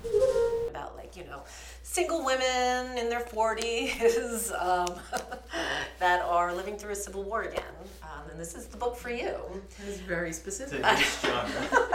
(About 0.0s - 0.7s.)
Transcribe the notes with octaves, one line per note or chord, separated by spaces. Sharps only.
A#4
G#4
C5
A#4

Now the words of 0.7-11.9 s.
about like you know, single women in their forties um, that are living through a civil war again, um, then this is the book for you. It's very specific. I